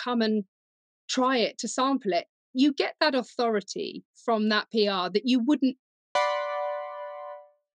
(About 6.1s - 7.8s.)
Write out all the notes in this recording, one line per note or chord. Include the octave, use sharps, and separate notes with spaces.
D5 F#5 B5 C6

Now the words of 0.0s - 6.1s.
come and try it, to sample it. You get that authority from that PR that you wouldn't